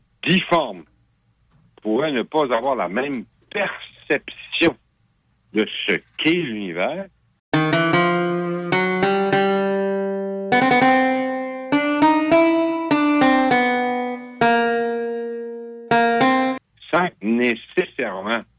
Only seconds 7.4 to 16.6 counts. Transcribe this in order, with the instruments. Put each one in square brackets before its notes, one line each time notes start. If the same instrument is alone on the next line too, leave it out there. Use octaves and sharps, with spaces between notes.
[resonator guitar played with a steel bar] D#3
E3
F3
F#3
G3
G3
B3
C4
B3
C4
D4
D#4
E4
D4
C4
B3
A#3
A#3
C4